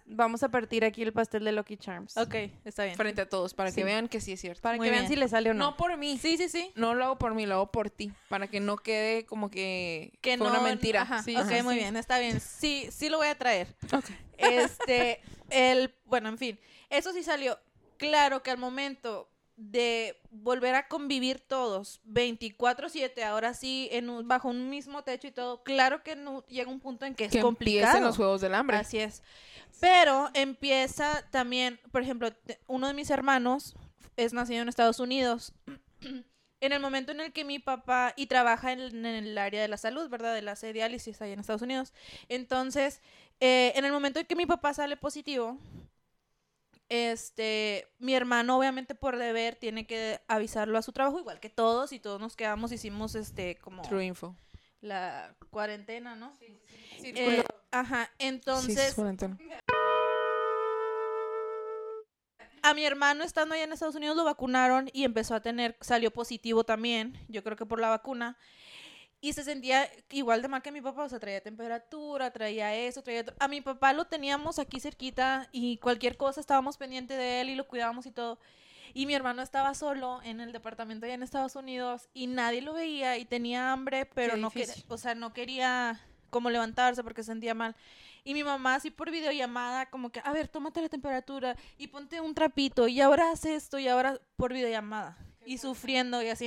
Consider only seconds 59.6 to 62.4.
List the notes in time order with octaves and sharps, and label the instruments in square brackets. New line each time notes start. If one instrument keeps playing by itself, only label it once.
[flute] A4 [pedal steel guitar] B4 D#5